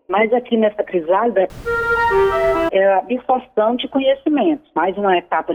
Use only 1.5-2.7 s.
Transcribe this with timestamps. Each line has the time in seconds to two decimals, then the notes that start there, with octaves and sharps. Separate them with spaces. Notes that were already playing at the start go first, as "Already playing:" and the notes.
1.64 A#4
1.82 A#4
1.94 A#5
2.11 G4
2.30 E5
2.54 E4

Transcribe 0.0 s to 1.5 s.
Mas aqui nessa Crisálida